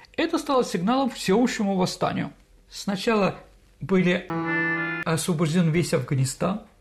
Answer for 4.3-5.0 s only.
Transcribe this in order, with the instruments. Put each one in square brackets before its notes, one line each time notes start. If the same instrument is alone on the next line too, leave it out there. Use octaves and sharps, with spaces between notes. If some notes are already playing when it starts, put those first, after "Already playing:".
Already playing: [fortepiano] E3
[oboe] D4
F4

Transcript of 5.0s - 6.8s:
освобожден весь Афганистан,